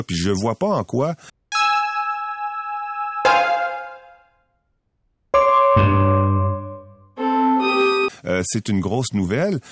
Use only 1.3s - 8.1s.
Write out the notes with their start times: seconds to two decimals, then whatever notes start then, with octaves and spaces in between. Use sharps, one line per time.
1.52 G#5 E6
3.25 C5 F5 G#5
5.34 C#5 C6 D6
5.76 G2
7.17 C4 A4
7.59 G4 D#6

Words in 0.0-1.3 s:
Puis je vois pas en quoi